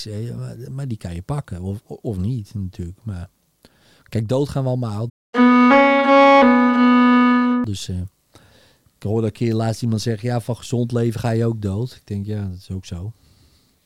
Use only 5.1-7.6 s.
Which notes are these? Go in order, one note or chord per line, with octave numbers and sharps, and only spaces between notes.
B3
C#4
C#4
B3
B3